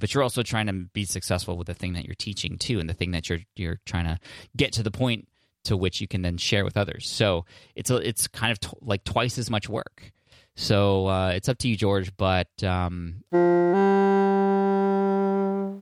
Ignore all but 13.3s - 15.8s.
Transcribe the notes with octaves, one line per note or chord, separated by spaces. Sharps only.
F3
G3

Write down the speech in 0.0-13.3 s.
but you're also trying to be successful with the thing that you're teaching too, and the thing that you're you're trying to get to the point to which you can then share with others. So it's a, it's kind of t- like twice as much work. So uh, it's up to you, George. But um,